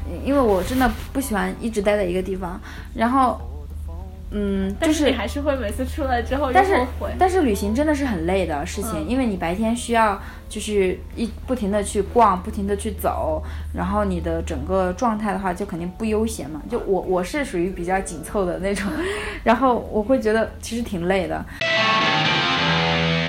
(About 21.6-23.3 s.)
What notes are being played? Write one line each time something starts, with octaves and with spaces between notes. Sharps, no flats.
D#4 E5
G3 A3
C#2 D#3
F3 C4
E2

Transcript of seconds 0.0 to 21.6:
因为我真的不喜欢一直待在一个地方。然后，嗯，但是但你还是会每次出来之后又但是后悔。但是旅行真的是很累的事情，嗯因为你白天需要就是一不停的去逛，不停的去走，然后你的整个状态的话就肯定不悠闲嘛。就我我是属于比较紧凑的那种，然后我会觉得其实挺累的。